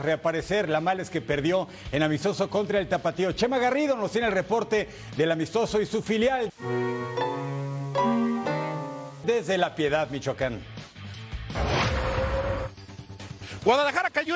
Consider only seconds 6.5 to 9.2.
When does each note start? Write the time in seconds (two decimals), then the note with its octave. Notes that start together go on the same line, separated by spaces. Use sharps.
6.60 B2 F#4 A#4
7.17 C#3 B4 A5
7.95 A#3 G4 C#5 B5
8.46 D#3 C4 D4
8.78 C#3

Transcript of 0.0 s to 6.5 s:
reaparecer. La mala es que perdió en amistoso contra el Tapatío. Chema Garrido nos tiene el reporte del amistoso y su filial